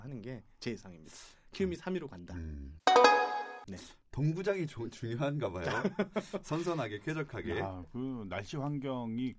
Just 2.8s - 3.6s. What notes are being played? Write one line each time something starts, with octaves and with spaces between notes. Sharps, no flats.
F#4
B3
G#4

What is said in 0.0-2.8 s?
하는 게제 예상입니다. 키움이 3위로 간다. 음.